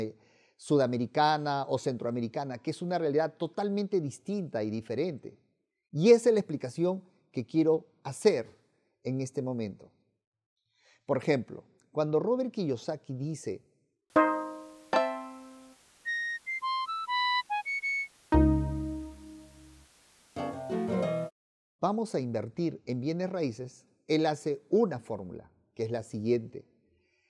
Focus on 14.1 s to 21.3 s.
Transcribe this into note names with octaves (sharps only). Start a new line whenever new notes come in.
D#4 C5 D#5
C4 E5 A5
A#6
C7
C6
E6
B5
G#5
C#7
C#7
C#2 D#4
C#3 B3 E4 D5 F#5 A5
C3
F3 A3 E4 F#4
A#2 F#3 G3 E4 A#4 C5
B2 E3 D#5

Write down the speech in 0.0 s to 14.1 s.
sudamericana o centroamericana, que es una realidad totalmente distinta y diferente. Y esa es la explicación que quiero hacer en este momento. Por ejemplo, cuando Robert Kiyosaki dice,